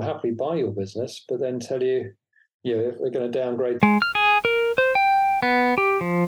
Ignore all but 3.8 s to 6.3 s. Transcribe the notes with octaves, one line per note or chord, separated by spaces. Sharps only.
G#3
F6
G#4
A#4
C5
G5
B3
G4
F3